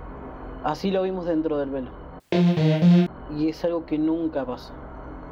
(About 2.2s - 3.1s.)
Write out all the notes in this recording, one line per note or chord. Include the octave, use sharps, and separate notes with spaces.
F3
D#3
F3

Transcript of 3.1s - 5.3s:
Y es algo que nunca pasó.